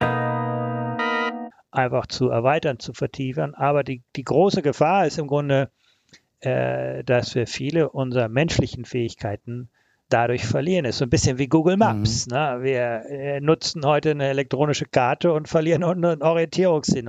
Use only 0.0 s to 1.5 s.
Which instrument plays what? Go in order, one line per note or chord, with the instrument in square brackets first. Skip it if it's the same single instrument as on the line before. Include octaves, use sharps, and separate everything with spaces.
[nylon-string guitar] B2 B4 [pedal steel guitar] A#3 B3 D#4
[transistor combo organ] A#4 D#5 B5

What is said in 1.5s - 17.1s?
einfach zu erweitern, zu vertiefen. Aber die, die große Gefahr ist im Grunde, äh, dass wir viele unserer menschlichen Fähigkeiten dadurch verlieren. Ist so ein bisschen wie Google Maps. Mhm. Ne? Wir äh, nutzen heute eine elektronische Karte und verlieren einen Orientierungssinn.